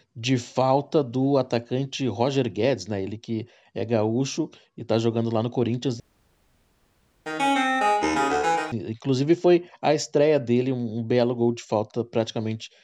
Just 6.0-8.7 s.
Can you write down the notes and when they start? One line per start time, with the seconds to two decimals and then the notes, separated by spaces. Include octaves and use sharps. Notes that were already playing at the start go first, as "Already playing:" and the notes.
7.26 D#3
7.40 C#4
7.56 C4
7.81 G#3
8.02 D#2
8.16 C#3
8.30 D2
8.44 E3
8.57 D#3